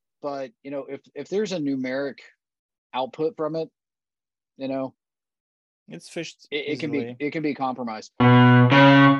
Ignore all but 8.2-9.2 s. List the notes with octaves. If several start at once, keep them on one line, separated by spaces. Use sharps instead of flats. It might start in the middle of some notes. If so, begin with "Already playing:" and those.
Already playing: B2
C#3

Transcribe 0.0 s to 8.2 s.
But you know if if there's a numeric output from it you know it's fished. it, it can be it can be compromised.